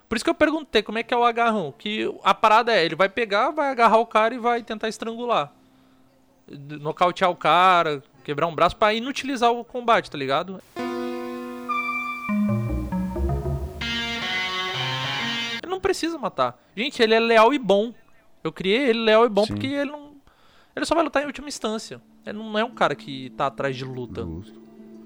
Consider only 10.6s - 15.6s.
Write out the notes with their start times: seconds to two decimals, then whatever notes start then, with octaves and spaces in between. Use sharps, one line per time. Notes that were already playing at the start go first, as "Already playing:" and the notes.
10.76 B3 F4
11.69 D6
12.29 G#3
12.49 A#2
12.69 B1
12.92 F#3
13.16 C#2
13.29 C#3
13.45 D2
13.82 A#3
14.22 F#3
14.75 C3
15.05 C#3
15.20 A#3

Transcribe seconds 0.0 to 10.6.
Por isso que eu perguntei como é que é o agarrão. Que a parada é, ele vai pegar, vai agarrar o cara e vai tentar estrangular. Nocautear o cara, quebrar um braço pra inutilizar o combate, tá ligado?